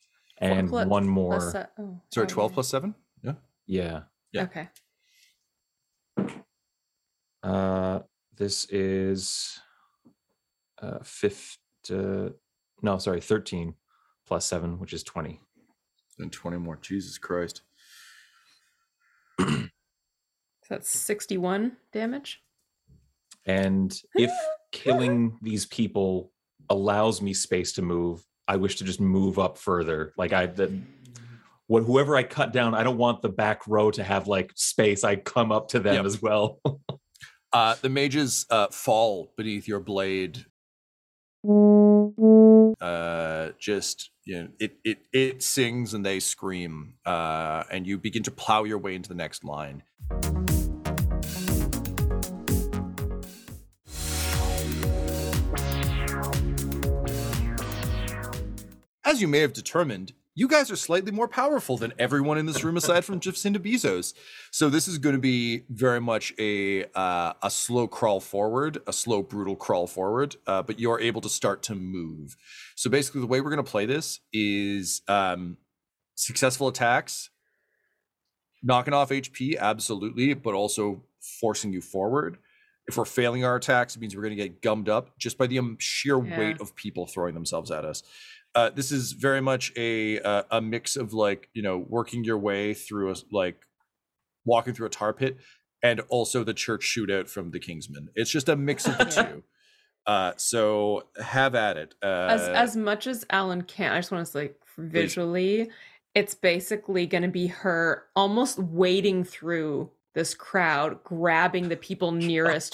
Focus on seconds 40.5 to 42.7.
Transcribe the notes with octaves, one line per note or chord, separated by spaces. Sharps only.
G#3
A3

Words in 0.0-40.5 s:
and Plus- one more. plus, uh, oh, Sorry, oh, 12 yeah. plus 7? Yeah. yeah. Yeah. Okay. Uh, this is uh, fifth. Uh, no, sorry, thirteen plus seven, which is twenty. And 20 more. Jesus Christ. So that's 61 damage. And if killing these people allows me space to move, I wish to just move up further. Like I, the, what whoever I cut down, I don't want the back row to have like space. I come up to them Yep. as well. Uh, the mages uh, fall beneath your blade.